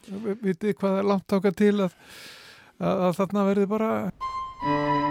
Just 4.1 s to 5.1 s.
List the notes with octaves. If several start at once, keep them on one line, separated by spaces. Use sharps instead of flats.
C6
D3 B5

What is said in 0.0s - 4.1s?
Vitið hvað er langt ákvað til að að, að þarna verði bara